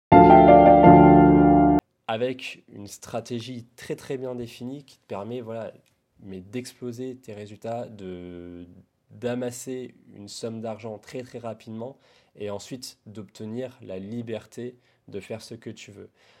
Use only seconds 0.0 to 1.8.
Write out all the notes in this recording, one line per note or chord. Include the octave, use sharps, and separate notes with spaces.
D2 D3 F3 F5 A5
E5 G5
D5 F5
D5 F5
D2 D3 F3 F5 A5